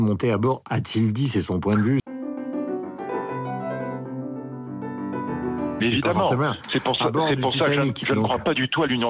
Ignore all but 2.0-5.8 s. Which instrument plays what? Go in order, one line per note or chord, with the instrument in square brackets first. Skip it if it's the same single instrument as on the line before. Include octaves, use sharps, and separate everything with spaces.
[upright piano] B3 C4
B3 D4
B3 C4
F#3 D4
F#3 F#4
F#2
A3 G4
B4
F#2 A4
C3 B4
G3 F#5
C3 E5
C5
B3
B4
C3 A4
C3 C4
C3 D4
C3 A4
B3
G2
B3 A4
G2
B2 B4
E2 A4
B2 F#4
A3 D4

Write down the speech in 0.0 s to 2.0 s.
monter à bord. A-t-il dit C'est son point de vue.